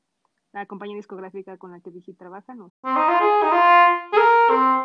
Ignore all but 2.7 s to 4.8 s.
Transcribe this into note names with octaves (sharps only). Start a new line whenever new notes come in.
C4
D#4
F4
G#4
D#4
F4
G#4
A#4
C4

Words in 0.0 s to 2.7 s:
la compañía discográfica con la que Vigi trabaja, no